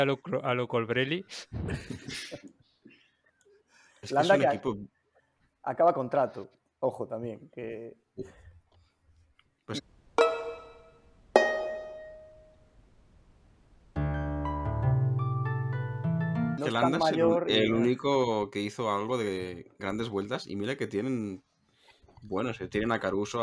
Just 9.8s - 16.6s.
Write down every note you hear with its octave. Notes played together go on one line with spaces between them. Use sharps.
A#4 E5
D#5
D2
G6
B5
A2
C3
D6
A4
B4
E3
A4
A#3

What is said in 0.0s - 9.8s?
a lo, a lo Colbrelli. Es que es un que- equipo. Acaba contrato. Ojo también, que Pues